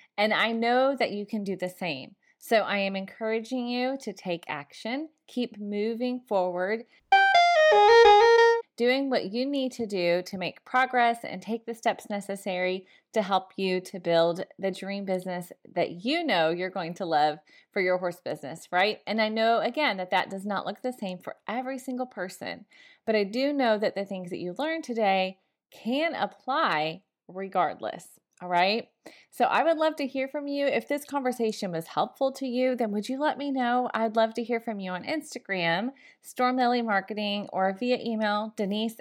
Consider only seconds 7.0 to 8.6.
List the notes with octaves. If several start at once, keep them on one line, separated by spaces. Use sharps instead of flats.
G5
F5
D#5
G#4
A#4
G#4
A#4
A#4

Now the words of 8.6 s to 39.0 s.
doing what you need to do to make progress and take the steps necessary to help you to build the dream business that you know you're going to love for your horse business, right? And I know again that that does not look the same for every single person, but I do know that the things that you learned today can apply regardless. All right. So I would love to hear from you. If this conversation was helpful to you, then would you let me know? I'd love to hear from you on Instagram, Storm Lily Marketing, or via email, denise